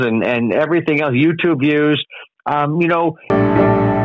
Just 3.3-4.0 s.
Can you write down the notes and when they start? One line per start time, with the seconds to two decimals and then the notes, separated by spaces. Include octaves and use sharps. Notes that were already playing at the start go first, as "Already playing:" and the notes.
Already playing: A#1 A2 G3 D4 A4
3.55 A#1 A2 G3 D4 A4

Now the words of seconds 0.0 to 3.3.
and, and everything else, YouTube views, um, you know,